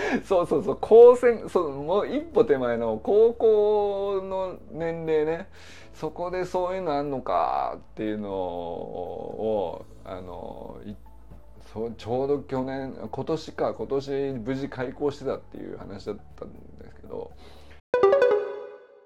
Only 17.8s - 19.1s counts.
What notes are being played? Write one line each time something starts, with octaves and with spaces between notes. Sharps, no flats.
B4
G4
C#5
B4
G#4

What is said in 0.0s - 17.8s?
そうそうそう高専そうもう一歩手前の高校の年齢ねそこでそういうのあんのかっていうのをあのそうちょうど去年今年か今年無事開校してたっていう話だったんですけど